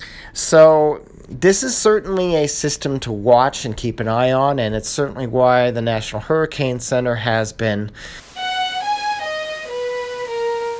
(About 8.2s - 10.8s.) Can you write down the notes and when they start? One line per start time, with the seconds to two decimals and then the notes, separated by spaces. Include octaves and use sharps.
8.39 F#5
8.83 G#5
9.22 D#5
9.71 B4
10.29 A#4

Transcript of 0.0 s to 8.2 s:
So this is certainly a system to watch and keep an eye on, and it's certainly why the National Hurricane Center has been